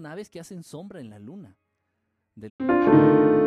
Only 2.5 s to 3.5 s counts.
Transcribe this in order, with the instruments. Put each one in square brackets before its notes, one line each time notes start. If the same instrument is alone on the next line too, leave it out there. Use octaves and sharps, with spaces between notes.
[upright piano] C4
[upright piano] D4 [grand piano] F4
[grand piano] A3
[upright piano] D#3 D#4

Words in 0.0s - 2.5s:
naves que hacen sombra en la luna de